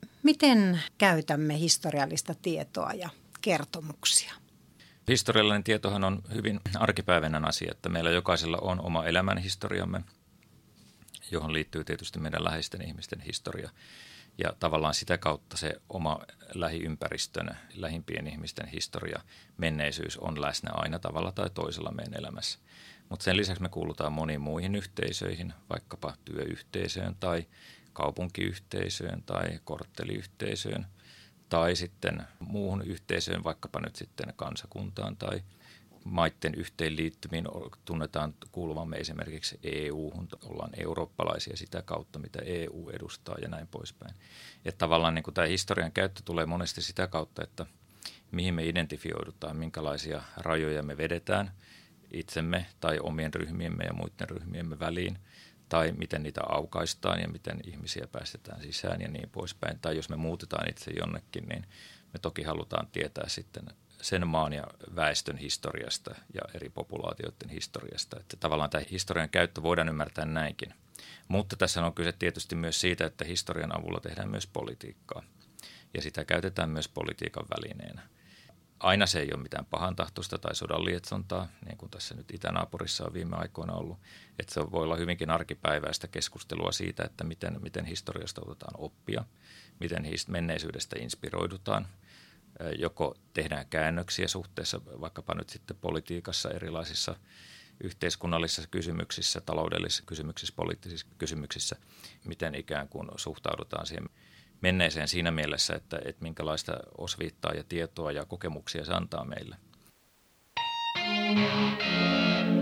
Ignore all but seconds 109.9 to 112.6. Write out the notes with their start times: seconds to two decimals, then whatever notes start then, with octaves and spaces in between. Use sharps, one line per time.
110.57 A#5
110.96 G#3 F4
111.37 A2 C#3
111.81 F3 A3 C#4 D#5 F5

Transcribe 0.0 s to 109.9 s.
miten käytämme historiallista tietoa ja kertomuksia? Historiallinen tietohan on hyvin arkipäiväinen asia, että meillä jokaisella on oma elämänhistoriamme, johon liittyy tietysti meidän läheisten ihmisten historia. Ja tavallaan sitä kautta se oma lähiympäristön, lähimpien ihmisten historia, menneisyys on läsnä aina tavalla tai toisella meidän elämässä. Mutta sen lisäksi me kuulutaan moniin muihin yhteisöihin, vaikkapa työyhteisöön tai kaupunkiyhteisöön tai kortteliyhteisöön tai sitten muuhun yhteisöön, vaikkapa nyt sitten kansakuntaan tai maiden yhteenliittymiin tunnetaan kuuluvamme esimerkiksi EU-hun, ollaan eurooppalaisia sitä kautta, mitä EU edustaa ja näin poispäin. Että tavallaan niin kuin tämä historian käyttö tulee monesti sitä kautta, että mihin me identifioidutaan, minkälaisia rajoja me vedetään itsemme tai omien ryhmiemme ja muiden ryhmiemme väliin– tai miten niitä aukaistaan ja miten ihmisiä päästetään sisään ja niin poispäin. Tai jos me muutetaan itse jonnekin, niin me toki halutaan tietää sitten sen maan ja väestön historiasta ja eri populaatioiden historiasta. Että tavallaan tämä historian käyttö voidaan ymmärtää näinkin. Mutta tässä on kyse tietysti myös siitä, että historian avulla tehdään myös politiikkaa. Ja sitä käytetään myös politiikan välineenä aina se ei ole mitään pahantahtoista tai sodan lietsontaa, niin kuin tässä nyt itänaapurissa on viime aikoina ollut. Että se voi olla hyvinkin arkipäiväistä keskustelua siitä, että miten, miten historiasta otetaan oppia, miten menneisyydestä inspiroidutaan. Joko tehdään käännöksiä suhteessa vaikkapa nyt sitten politiikassa erilaisissa yhteiskunnallisissa kysymyksissä, taloudellisissa kysymyksissä, poliittisissa kysymyksissä, miten ikään kuin suhtaudutaan siihen menneeseen siinä mielessä, että, että minkälaista osviittaa ja tietoa ja kokemuksia se antaa meille.